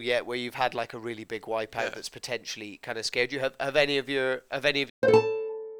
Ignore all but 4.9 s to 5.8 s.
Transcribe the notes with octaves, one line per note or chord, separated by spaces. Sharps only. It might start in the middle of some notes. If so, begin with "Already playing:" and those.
C5
A4
A5